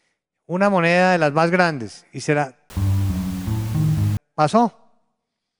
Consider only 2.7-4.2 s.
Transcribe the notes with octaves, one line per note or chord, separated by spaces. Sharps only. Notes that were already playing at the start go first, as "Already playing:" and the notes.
G2
F#2
A2
D#3
G#2